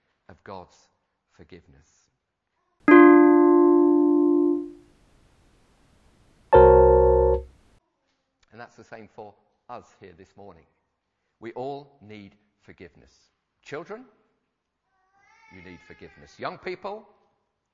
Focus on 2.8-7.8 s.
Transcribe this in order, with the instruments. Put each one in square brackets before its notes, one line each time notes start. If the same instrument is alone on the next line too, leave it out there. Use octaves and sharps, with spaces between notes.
[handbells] D4 F4
[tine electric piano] C2 F#4 A#4 C5 C#5 A5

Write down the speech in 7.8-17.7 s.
And that's the same for us here this morning. We all need forgiveness. Children, you need forgiveness. Young people,